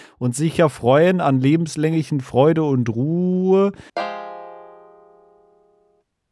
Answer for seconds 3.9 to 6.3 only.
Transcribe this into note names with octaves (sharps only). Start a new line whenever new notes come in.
F3 G#3 G4 F5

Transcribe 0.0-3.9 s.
und sich erfreuen an lebenslänglichen Freude und Ruhe